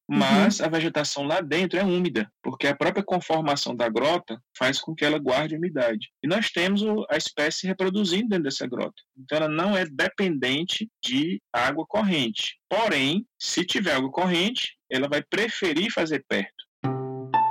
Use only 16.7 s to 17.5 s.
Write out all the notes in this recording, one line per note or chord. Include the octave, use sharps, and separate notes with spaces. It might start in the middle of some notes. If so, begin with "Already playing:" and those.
C3
A5